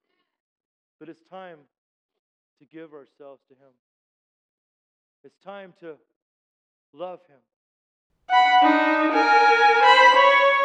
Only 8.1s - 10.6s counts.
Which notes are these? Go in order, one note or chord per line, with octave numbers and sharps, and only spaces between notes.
F#5 B5
D4 D#4
A#4 G#5
C5 B5
C#5